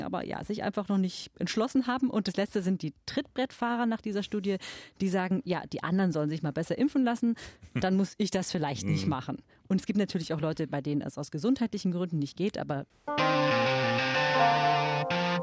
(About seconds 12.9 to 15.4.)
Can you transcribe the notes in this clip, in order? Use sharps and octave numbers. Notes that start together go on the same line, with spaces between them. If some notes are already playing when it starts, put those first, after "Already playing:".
D4
D#3 C4
D3
A#2
C3
A#2
C3
D3 C4
C4
A#3
A#3
F3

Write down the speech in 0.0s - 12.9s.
aber ja, sich einfach noch nicht entschlossen haben. Und das letzte sind die Trittbrettfahrer nach dieser Studie, die sagen, ja, die anderen sollen sich mal besser impfen lassen, dann muss ich das vielleicht nicht mhm. machen. Und es gibt natürlich auch Leute, bei denen es aus gesundheitlichen Gründen nicht geht, aber